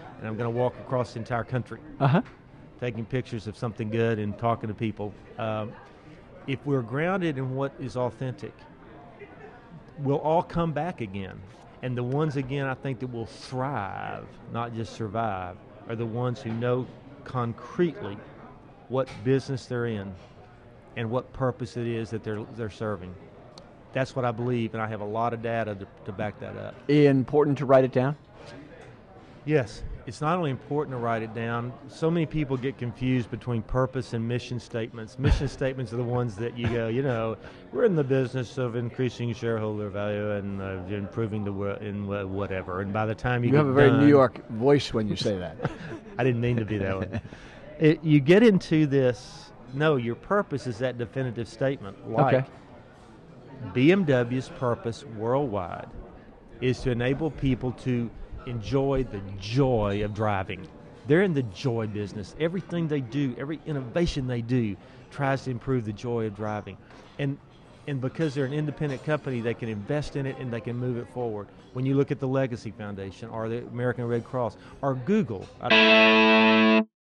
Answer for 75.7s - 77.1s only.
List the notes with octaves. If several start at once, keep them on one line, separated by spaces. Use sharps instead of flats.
A3 E4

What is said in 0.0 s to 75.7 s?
and I'm going to walk across the entire country uh huh. taking pictures of something good and talking to people. Um, if we're grounded in what is authentic, we'll all come back again. And the ones, again, I think that will thrive, not just survive, are the ones who know concretely what business they're in and what purpose it is that they're, they're serving. That's what I believe, and I have a lot of data to, to back that up. Important to write it down. Yes, it's not only important to write it down. So many people get confused between purpose and mission statements. Mission statements are the ones that you go, you know, we're in the business of increasing shareholder value and uh, improving the world in whatever. And by the time you, You have a very done- New York voice when you say that. I didn't mean to be that way. It, you get into this. No, your purpose is that definitive statement. Like Okay. BMW's purpose worldwide is to enable people to enjoy the joy of driving. They're in the joy business. Everything they do, every innovation they do, tries to improve the joy of driving. And and because they're an independent company, they can invest in it and they can move it forward. When you look at the Legacy Foundation or the American Red Cross or Google, I